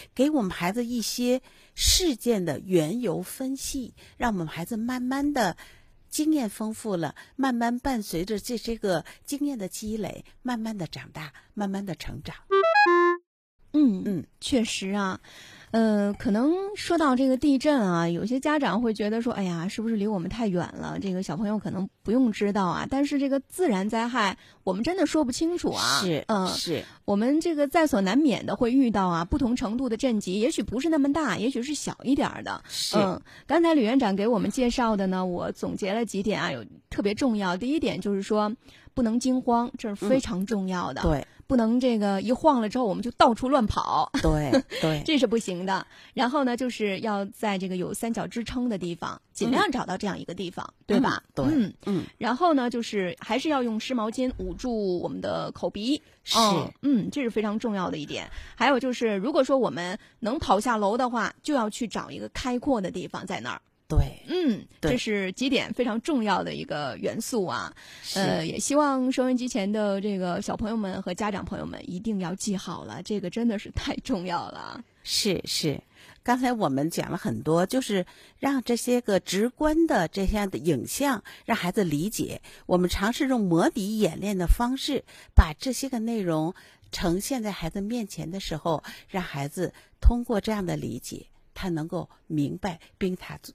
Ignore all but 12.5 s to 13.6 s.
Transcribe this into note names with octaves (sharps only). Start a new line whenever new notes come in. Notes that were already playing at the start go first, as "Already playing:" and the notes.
G4
E5
G#5
F4